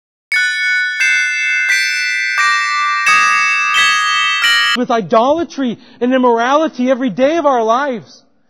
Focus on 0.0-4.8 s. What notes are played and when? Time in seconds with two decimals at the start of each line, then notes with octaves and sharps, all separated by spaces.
0.32 F#6 A6 C#7
1.00 G6 C7 E7
1.69 G6 B6 D7
2.38 D6 G6 A#6 D7
3.06 D#6 G#6 C#7 E7
3.74 G#6 B6 E7 G7
4.42 F6 A#6 D7 F#7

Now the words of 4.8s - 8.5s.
with idolatry and immorality every day of our lives.